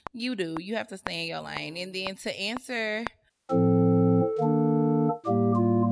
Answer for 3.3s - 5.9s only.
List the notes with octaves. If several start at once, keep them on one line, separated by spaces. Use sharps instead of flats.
A2 F3 C4 A4
D#3 A#3 D4
A2 G3 A#3 G4
F4